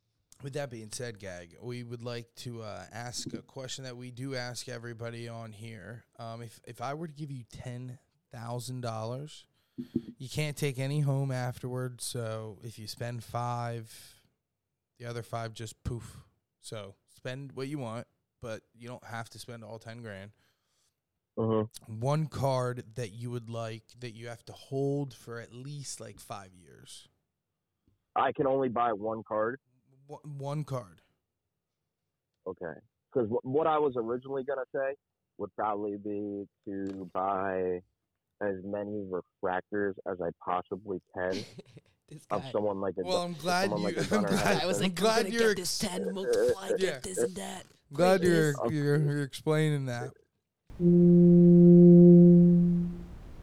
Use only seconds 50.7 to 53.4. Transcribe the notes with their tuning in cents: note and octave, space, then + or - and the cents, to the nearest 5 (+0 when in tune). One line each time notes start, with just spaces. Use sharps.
F3 -5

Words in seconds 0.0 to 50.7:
with that being said, Gag, we would like to uh, ask a question that we do ask everybody on here. Um, if if I were to give you ten thousand dollars, you can't take any home afterwards. So if you spend five, the other five just poof. So spend what you want, but you don't have to spend all ten grand. Mm-hmm. One card that you would like that you have to hold for at least like five years. I can only buy one card. One, one card. Okay. Because what I was originally going to say would probably be to buy as many refractors as I possibly can this of someone like a Well, I'm glad someone you. like a I'm glad, I was like, glad I'm gonna you're. get this ten multiply, Yeah. get this and that. glad Greatness. you're, you're you're explaining that.